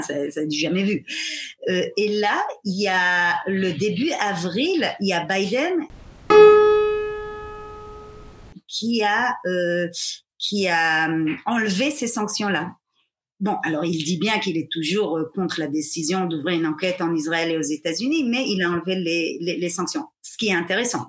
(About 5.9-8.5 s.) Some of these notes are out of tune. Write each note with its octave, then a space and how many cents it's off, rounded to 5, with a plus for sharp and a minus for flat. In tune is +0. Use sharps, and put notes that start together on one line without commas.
G#4 +30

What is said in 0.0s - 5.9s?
ça, ça n'a jamais vu. Euh, et là, il y a le début avril, il y a Biden